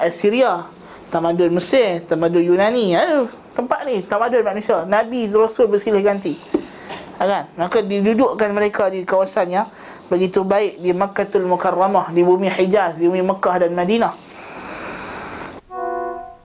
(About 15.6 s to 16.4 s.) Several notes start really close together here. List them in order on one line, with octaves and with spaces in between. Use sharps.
F#4 B3 F4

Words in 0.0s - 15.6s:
Assyria. Tamadun Mesir. Tamadun Yunani. Ha, tempat ni tamadun manusia. Nabi Rasul bersilih ganti. Ha, kan? Maka didudukkan mereka di kawasan yang begitu baik di Makkatul Mukarramah di bumi Hijaz di bumi Mekah dan Madinah.